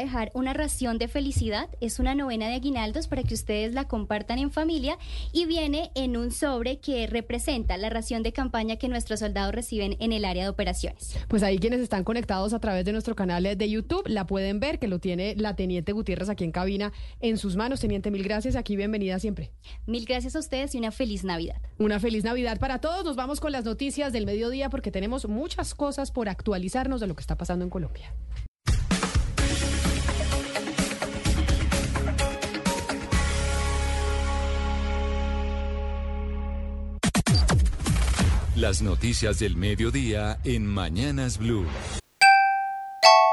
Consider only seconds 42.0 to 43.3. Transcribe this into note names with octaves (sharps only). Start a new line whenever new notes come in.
G5 G6 E7
E5 F#5 A5 C#6